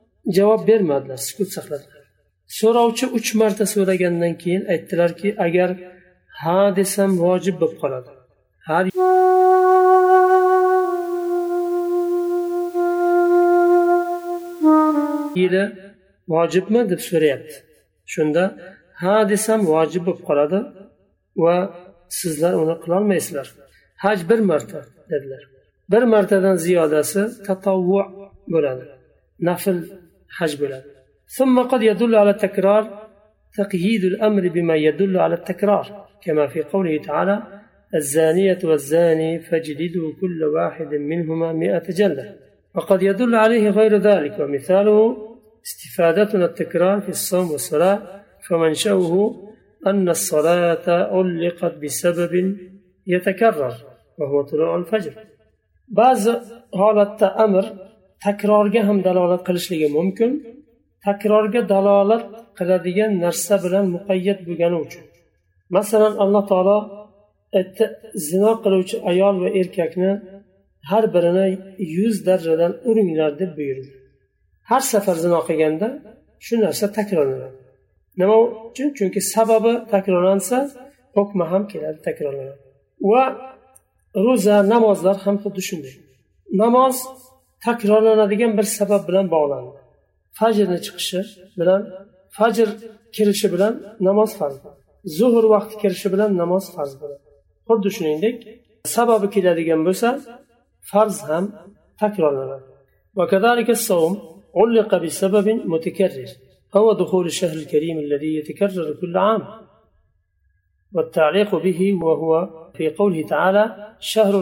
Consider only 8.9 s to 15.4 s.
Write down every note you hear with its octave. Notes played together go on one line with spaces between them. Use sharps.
F#4
F4
F4
D#4
D4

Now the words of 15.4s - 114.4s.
yili vojibmi deb so'rayapti. Shunda ha desam vojib bo'lib qoladi va sizlar uni qilolmaysizlar. Haj bir marta dedilar. Bir martadan ziyodasi tatovvu bo'ladi. Nafl haj bo'ladi. ثم قد يدل على التكرار تقييد الأمر بما يدل على التكرار كما في قوله تعالى الزانية والزاني فاجلدوا كل واحد منهما مئة جلدة. وقد يدل عليه غير ذلك ومثاله استفادتنا التكرار في الصوم والصلاة فمنشأه أن الصلاة علقت بسبب يتكرر وهو طلوع الفجر. ba'zi holatda amr takrorga ham dalolat qilishligi mumkin takrorga dalolat qiladigan narsa bilan muqayyat bo'lgani uchun. Masalan alloh taolo aytdi zino qiluvchi ayol va erkakni har birini yuz darradan uringlar deb buyurdi. Har safar zino qilganda shu narsa takrorlanadi. Nima uchun? Chunki sababi takrorlansa hukmi ham keladi takrorlanadi. Va ro'za namozlar ham xuddi shunday. Namoz takrorlanadigan bir sabab bilan bog'landi fajrni chiqishi bilan fajr kirishi bilan namoz farz zuhr vaqti kirishi bilan namoz farz bo'ladi xuddi shuningdek sababi keladigan bo'lsa farz ham takrorlanadi وكذلك الصوم علق بسبب متكرر هو دخول الشهر الكريم الذي يتكرر كل عام والتعليق به وهو في قوله تعالى شهر